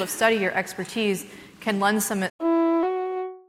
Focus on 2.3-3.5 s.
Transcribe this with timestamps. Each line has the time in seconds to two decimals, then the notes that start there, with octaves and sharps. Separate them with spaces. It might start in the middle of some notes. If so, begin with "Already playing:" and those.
2.42 E4
2.82 F#4